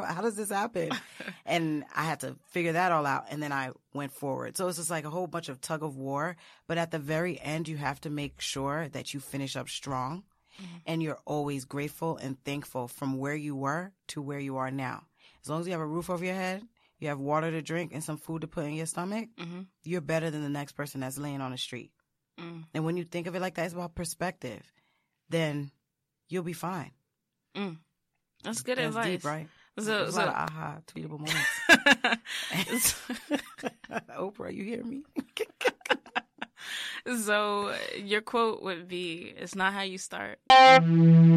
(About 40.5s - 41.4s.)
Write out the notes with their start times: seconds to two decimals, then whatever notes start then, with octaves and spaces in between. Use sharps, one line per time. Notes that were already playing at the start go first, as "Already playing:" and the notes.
Already playing: C4
40.63 E3